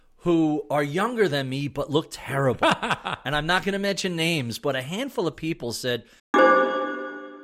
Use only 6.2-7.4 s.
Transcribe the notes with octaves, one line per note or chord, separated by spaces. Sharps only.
D4 G4 C5 D6